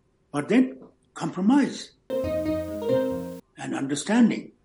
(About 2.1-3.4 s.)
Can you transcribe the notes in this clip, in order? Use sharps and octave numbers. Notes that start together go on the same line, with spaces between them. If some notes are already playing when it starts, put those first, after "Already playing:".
Already playing: C3 A#3 C4 A#4 C5
F2 D#4 D#5
F2 D#4 D#5
G#3
A#4
C3 C4 C5
F2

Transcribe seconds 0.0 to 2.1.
But then compromise